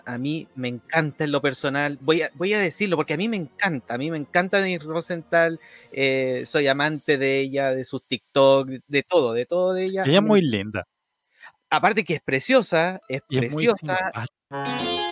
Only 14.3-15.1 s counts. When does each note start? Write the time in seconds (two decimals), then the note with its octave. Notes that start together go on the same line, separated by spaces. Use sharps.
14.52 C#3
14.66 B3
14.80 F2 F4
14.96 G#4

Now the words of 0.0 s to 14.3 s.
A mí me encanta en lo personal. Voy a, voy a decirlo porque a mí me encanta. A mí me encanta Denise Rosenthal. Eh, soy amante de ella, de sus TikTok, de todo, de todo de ella. Ella es muy linda. Aparte que es preciosa, es Y es muy preciosa,